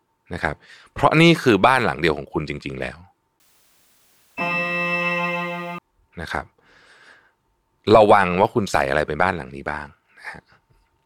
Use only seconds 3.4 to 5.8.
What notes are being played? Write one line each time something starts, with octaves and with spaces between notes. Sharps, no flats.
F3 E7